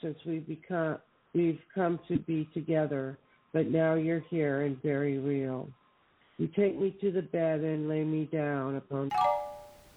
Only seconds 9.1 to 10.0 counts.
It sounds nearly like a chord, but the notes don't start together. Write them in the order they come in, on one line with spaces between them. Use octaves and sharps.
G#5 F#5 D6 A#5 D5